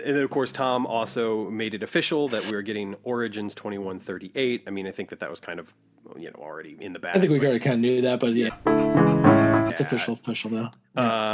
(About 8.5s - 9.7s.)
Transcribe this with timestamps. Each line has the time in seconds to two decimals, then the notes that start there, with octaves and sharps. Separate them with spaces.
8.65 D3 A3 E4
8.95 C#3 E3 G#3
9.24 A2 G#3 C#4 E4
9.54 E4